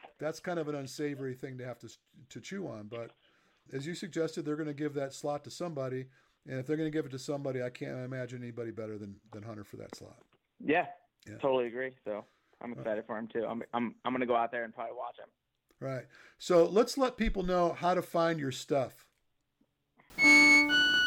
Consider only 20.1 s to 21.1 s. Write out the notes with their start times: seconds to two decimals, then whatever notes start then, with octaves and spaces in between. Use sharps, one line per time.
20.21 D4 C#7
20.71 F#6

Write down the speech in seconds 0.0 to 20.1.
that's kind of an unsavory thing to have to to chew on. But as you suggested, they're going to give that slot to somebody, and if they're going to give it to somebody, I can't imagine anybody better than than Hunter for that slot. Yeah, yeah. totally agree. So I'm excited for him too. I'm I'm I'm going to go out there and probably watch him. Right. So let's let people know how to find your stuff.